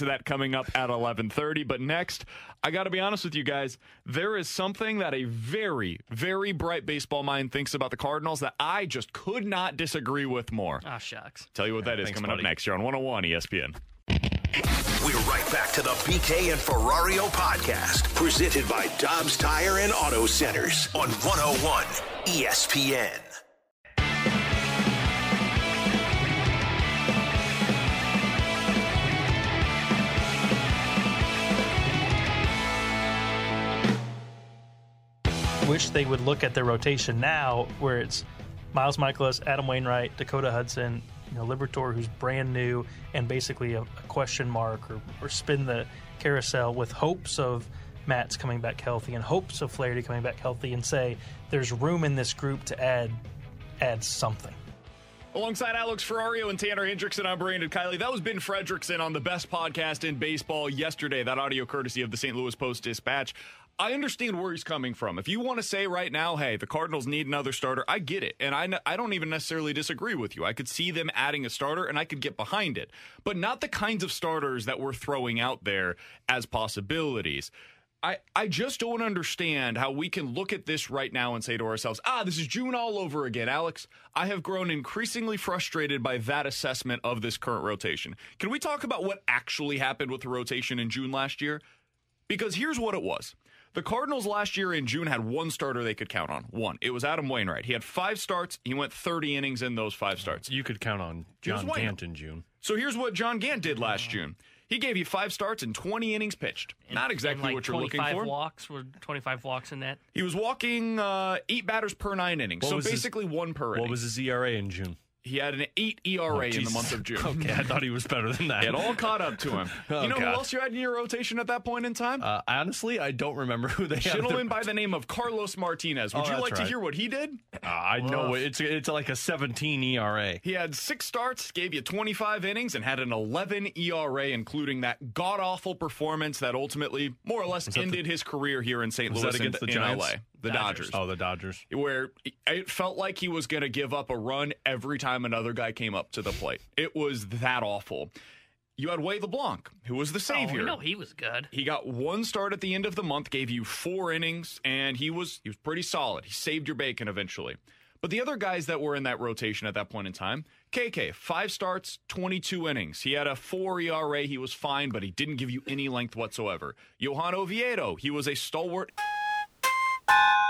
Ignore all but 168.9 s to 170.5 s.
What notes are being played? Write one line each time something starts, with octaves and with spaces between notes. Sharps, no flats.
G#5
C6
G#5 A5 C6 F#6 G6 D#7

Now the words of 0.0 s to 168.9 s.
to that coming up at 11:30, but next, I got to be honest with you guys, there is something that a very very bright baseball mind thinks about the Cardinals that I just could not disagree with more. Ah, shucks. Tell you what that is thanks, coming up buddy. next year on 101 ESPN. We're right back to the BK and Ferrario podcast, presented by Dobbs Tire and Auto Centers on 101 ESPN. wish they would look at their rotation now where it's Miles Mikolas, Adam Wainwright, Dakota Hudson, you know, Liberatore, who's brand new and basically a, a question mark, or, or spin the carousel with hopes of Matt's coming back healthy and hopes of Flaherty coming back healthy, and say there's room in this group to add add something. Alongside Alex Ferrario and Tanner Hendrickson, I'm Brandon Kiley. That was Ben Frederickson on the best podcast in baseball yesterday. That audio courtesy of the St. Louis Post Dispatch. I understand where he's coming from. If you want to say right now, hey, the Cardinals need another starter, I get it. And I, I don't even necessarily disagree with you. I could see them adding a starter and I could get behind it. But not the kinds of starters that we're throwing out there as possibilities. I, I just don't understand how we can look at this right now and say to ourselves, ah, this is June all over again, Alex. I have grown increasingly frustrated by that assessment of this current rotation. Can we talk about what actually happened with the rotation in June last year? Because here's what it was. The Cardinals last year in June had one starter they could count on. One. It was Adam Wainwright. He had five starts. He went 30 innings in those five starts. You could count on John Gant in June. So here's what John Gant did last June. He gave you five starts and 20 innings pitched. Not exactly like what you're looking 25 for. walks were 25 walks in that. He was walking uh, eight batters per nine innings, What so was his- basically one per inning. What was his ERA in June? He had an eight ERA Oh, in the month of June. Okay, I thought he was better than that. It all caught up to him. Oh, you know who else you had in your rotation at that point in time? Uh, honestly, I don't remember who they had. Gentleman by the name of Carlos Martinez. Would Oh, you that's like to hear what he did? Uh, I know it's it's like a 17 ERA. He had six starts, gave you 25 innings, and had an 11 ERA, including that god awful performance that ultimately, more or less, that the- ended his career here in St. Louis that against and the in Giants? LA. The Dodgers. Oh, the Dodgers. where it felt like he was going to give up a run every time another guy came up to the plate. It was that awful. You had Wade LeBlanc, who was the Oh, savior. we know he was good. He got one start at the end of the month, gave you four innings, and he was he was pretty solid. He saved your bacon eventually. But the other guys that were in that rotation at that point in time, KK, five starts, 22 innings. He had a four ERA. He was fine, but he didn't give you any length whatsoever. Johan Oviedo, he was a stalwart